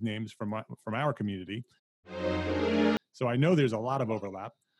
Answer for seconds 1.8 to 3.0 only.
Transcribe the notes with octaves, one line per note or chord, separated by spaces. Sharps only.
F2 F#3 D#4 C5
A3 D4 G#4 A#4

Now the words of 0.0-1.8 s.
names from my, from our community.